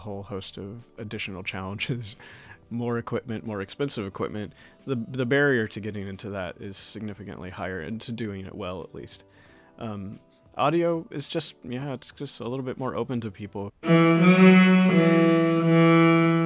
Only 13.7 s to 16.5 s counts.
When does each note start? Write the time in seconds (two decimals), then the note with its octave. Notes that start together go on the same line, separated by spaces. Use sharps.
13.85 E3
14.20 F#3
14.92 E3
15.64 E3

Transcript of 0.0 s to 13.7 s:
whole host of additional challenges. more equipment, more expensive equipment. The the barrier to getting into that is significantly higher and to doing it well at least. Um, audio is just yeah, it's just a little bit more open to people